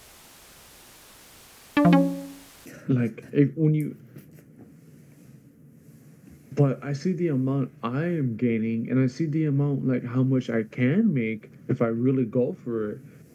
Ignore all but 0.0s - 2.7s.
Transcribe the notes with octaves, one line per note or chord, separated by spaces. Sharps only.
D4
F3
C#4